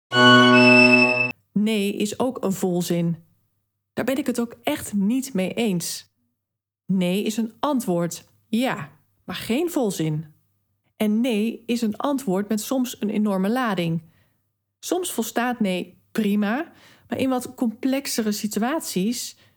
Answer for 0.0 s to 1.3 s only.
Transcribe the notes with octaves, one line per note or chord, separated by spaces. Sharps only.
B2 C#6 F#6
E7